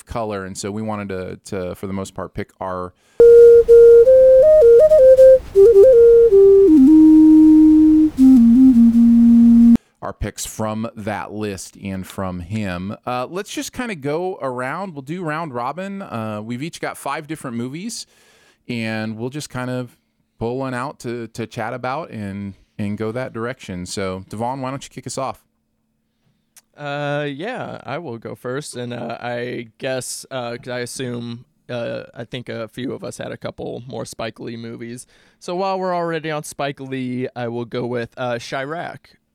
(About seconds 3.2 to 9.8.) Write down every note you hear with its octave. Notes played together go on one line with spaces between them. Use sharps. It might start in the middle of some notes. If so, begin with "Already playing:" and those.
Already playing: A#4
A#4
C5
D#5
A#4
D#5
D#5
C5
C5
G4
A#4
G4
C5
A#4
G4
D#4
C4
D#4
C4
A#3
C4
A#3
A#3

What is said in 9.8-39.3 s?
our picks from that list and from him. Uh, let's just kind of go around. We'll do round robin. Uh, we've each got five different movies, and we'll just kind of pull one out to, to chat about and and go that direction. So, Devon, why don't you kick us off? Uh, yeah, I will go first, and uh, I guess because I assume uh, I think a few of us had a couple more Spike Lee movies. So while we're already on Spike Lee, I will go with uh, Chi-Raq.